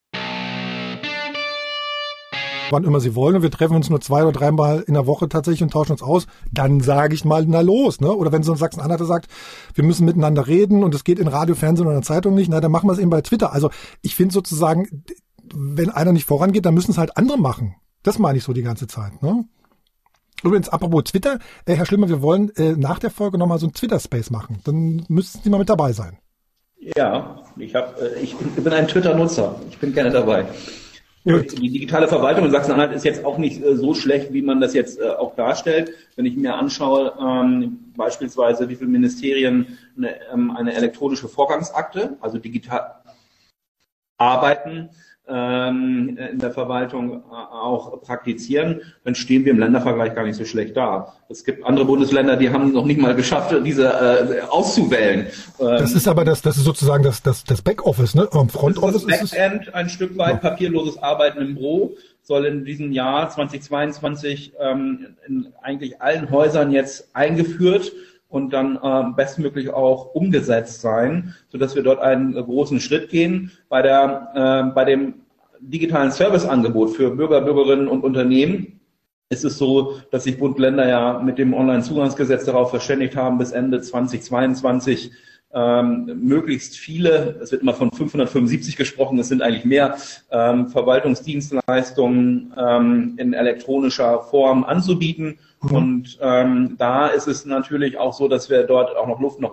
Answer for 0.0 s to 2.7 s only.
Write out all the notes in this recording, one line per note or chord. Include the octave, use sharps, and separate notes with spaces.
B1
D4
D5
C#4 G#4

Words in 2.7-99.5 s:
wann immer sie wollen. Und wir treffen uns nur zwei oder dreimal in der Woche tatsächlich und tauschen uns aus. Dann sage ich mal, na los. Ne? Oder wenn so ein Sachsen-Anhalter sagt, wir müssen miteinander reden und es geht in Radio, Fernsehen oder Zeitung nicht, na, dann machen wir es eben bei Twitter. Also ich finde sozusagen, wenn einer nicht vorangeht, dann müssen es halt andere machen. Das meine ich so die ganze Zeit. Ne? Übrigens, apropos Twitter, äh, Herr Schlimmer, wir wollen äh, nach der Folge nochmal so ein Twitter-Space machen. Dann müssten Sie mal mit dabei sein. Ja, ich, hab, äh, ich bin ein Twitter-Nutzer. Ich bin gerne dabei. Die digitale Verwaltung in Sachsen-Anhalt ist jetzt auch nicht äh, so schlecht, wie man das jetzt äh, auch darstellt. Wenn ich mir anschaue, ähm, beispielsweise, wie viele Ministerien eine, ähm, eine elektronische Vorgangsakte, also digital arbeiten, ähm, in der Verwaltung äh, auch praktizieren, dann stehen wir im Ländervergleich gar nicht so schlecht da. Es gibt andere Bundesländer, die haben noch nicht mal geschafft, diese äh, auszuwählen. Das ist aber das, das ist sozusagen das, das, das Backoffice, ne? Am Front Office das ist Backend, ist ein Stück weit ja. papierloses Arbeiten im Büro soll in diesem Jahr 2022 ähm, in eigentlich allen Häusern jetzt eingeführt und dann äh, bestmöglich auch umgesetzt sein, so dass wir dort einen äh, großen Schritt gehen. Bei der äh, bei dem digitalen Serviceangebot für Bürger, Bürgerinnen und Unternehmen ist es so, dass sich Bund Länder ja mit dem Onlinezugangsgesetz darauf verständigt haben, bis Ende 2022 ähm, möglichst viele, es wird immer von 575 gesprochen, es sind eigentlich mehr, ähm, Verwaltungsdienstleistungen ähm, in elektronischer Form anzubieten. Mhm. Und ähm, da ist es natürlich auch so, dass wir dort auch noch Luft nach